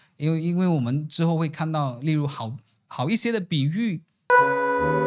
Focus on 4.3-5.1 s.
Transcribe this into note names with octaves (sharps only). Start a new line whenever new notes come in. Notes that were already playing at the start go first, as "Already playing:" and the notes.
Already playing: B4
C#3
D#2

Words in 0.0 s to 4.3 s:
因为因为我们之后会看到，例如好好一些的比喻，